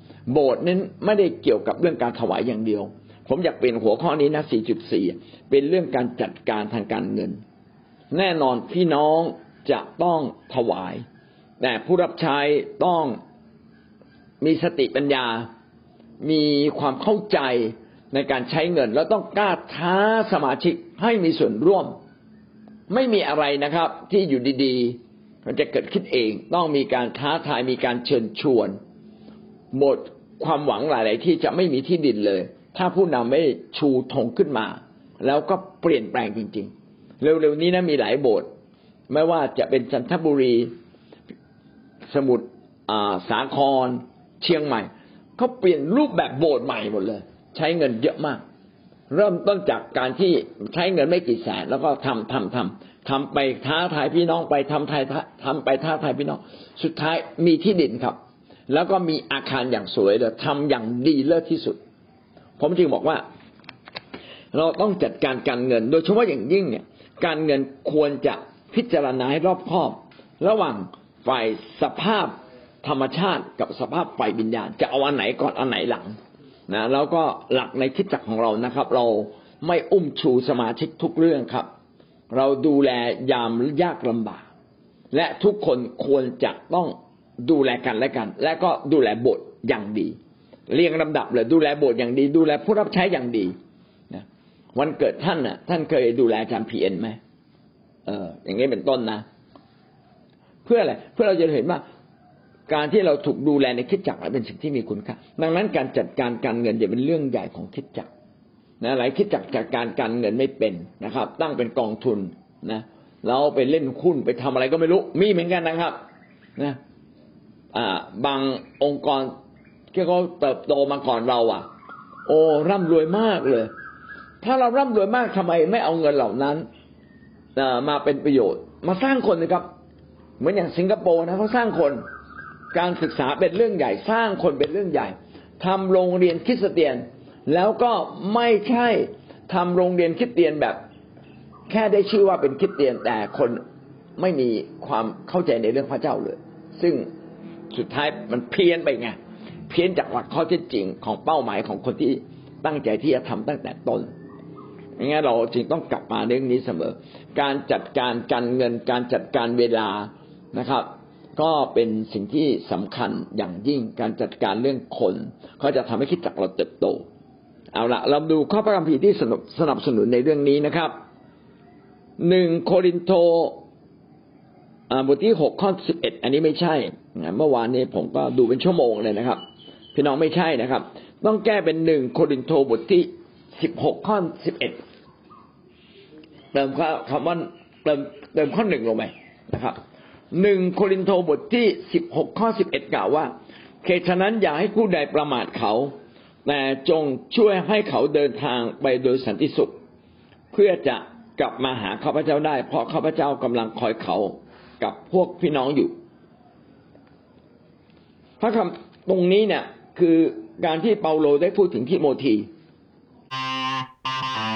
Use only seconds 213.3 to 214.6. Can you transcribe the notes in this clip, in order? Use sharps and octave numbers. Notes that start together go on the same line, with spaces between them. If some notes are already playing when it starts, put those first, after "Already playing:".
Already playing: C3
C3
C3
A2